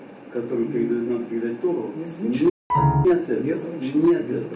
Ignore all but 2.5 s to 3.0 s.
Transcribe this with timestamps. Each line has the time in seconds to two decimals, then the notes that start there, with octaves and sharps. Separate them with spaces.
2.70 B5
2.75 D2 C#3 E3 A#5